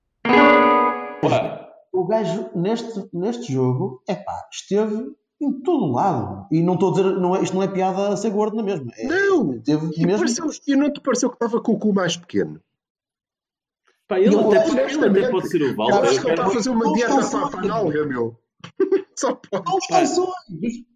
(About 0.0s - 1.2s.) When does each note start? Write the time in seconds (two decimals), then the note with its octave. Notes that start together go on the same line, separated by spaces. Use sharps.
0.25 A#3
0.29 B3
0.33 G#4
0.37 D4
0.41 C#5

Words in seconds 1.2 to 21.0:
gajo, o gajo neste, neste jogo, é pá, esteve em todo lado. E não estou a dizer, não é, isto não é piada a ser gordo na mesma. É, Não! Teve E, mesmo. pareceu, e não te pareceu que estava com o cu mais pequeno? Pá, ele, Eu até, ele até pode ser o Walter. acho que ele está a fazer uma Não dieta está para a só- panalga, meu. Só pode. São os calções.